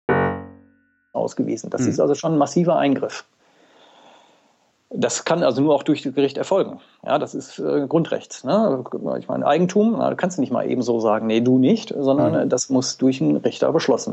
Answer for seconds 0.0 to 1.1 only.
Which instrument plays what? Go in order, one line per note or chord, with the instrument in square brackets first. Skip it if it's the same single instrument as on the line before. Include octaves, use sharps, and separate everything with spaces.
[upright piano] F#1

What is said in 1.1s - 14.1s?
ausgewiesen. Das mhm. ist also schon ein massiver Eingriff. Das kann also nur auch durch das Gericht erfolgen. Ja, das ist äh, Grundrecht. Ne? Ich meine, Eigentum, da kannst du nicht mal eben so sagen, nee, du nicht, sondern mhm. das muss durch einen Richter beschlossen